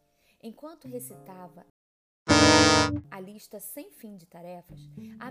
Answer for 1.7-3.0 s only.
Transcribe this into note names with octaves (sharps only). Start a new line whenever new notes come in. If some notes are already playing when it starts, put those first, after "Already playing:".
F2 A2 D#3 A3 D4 D#4 B4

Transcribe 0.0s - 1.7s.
Enquanto recitava